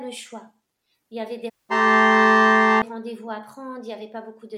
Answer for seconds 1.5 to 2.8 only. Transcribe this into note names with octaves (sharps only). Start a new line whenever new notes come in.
A3 G4 A5 A#5 C6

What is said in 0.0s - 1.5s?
le choix il y avait des